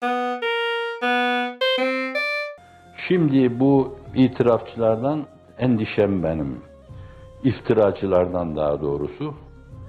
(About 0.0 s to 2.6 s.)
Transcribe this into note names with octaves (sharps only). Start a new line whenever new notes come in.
B3
A#4
B3
C5
C4
D5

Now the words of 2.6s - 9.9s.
Şimdi bu itirafçılardan endişem benim. İftiracılardan daha doğrusu.